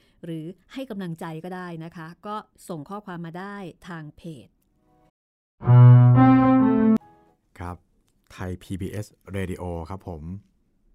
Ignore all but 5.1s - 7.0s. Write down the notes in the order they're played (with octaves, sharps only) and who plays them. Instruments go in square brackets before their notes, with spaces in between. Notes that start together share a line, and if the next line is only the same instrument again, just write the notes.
[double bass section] B2
C4
A3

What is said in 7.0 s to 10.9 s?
ครับ ไทย PBS Radio ครับผม